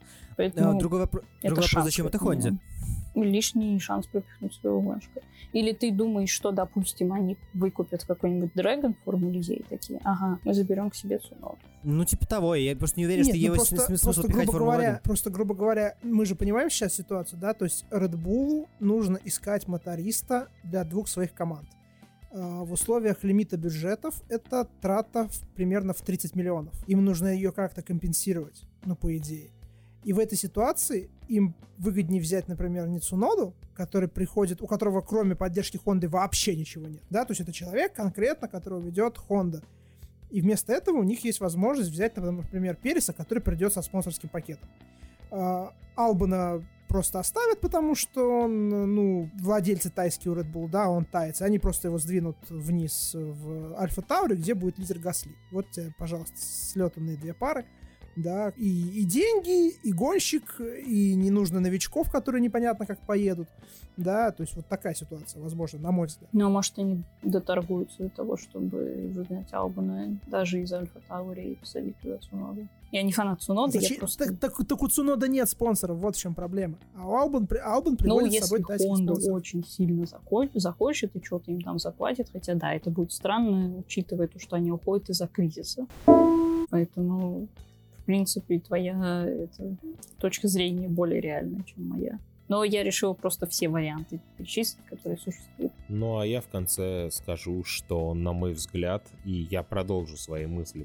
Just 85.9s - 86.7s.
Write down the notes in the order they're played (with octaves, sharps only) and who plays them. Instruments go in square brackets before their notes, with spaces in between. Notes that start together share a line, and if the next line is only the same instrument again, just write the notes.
[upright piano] E4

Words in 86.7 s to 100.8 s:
Поэтому, принципе, твоя это, точка зрения более реальная, чем моя. Но я решила просто все варианты перечислить, которые существуют. Ну а я в конце скажу, что, на мой взгляд, и я продолжу свои мысли